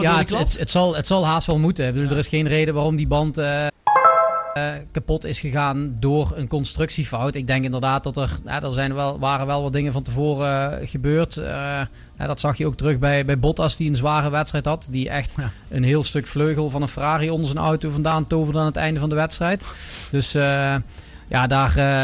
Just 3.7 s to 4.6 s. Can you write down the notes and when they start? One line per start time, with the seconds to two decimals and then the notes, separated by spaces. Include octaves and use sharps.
3.87 G#5
3.96 C5
4.04 E5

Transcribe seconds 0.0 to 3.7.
Ja, het, het, het, zal, het zal haast wel moeten. Ik bedoel, Er is geen reden waarom die band